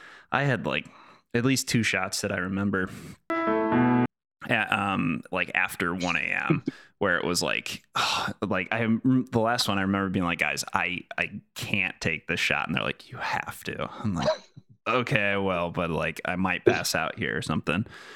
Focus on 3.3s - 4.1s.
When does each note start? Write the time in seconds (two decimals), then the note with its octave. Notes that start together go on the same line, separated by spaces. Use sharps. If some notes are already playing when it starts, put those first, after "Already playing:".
Already playing: E4
3.47 A3
3.72 B2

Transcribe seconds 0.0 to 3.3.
I had like at least two shots that I remember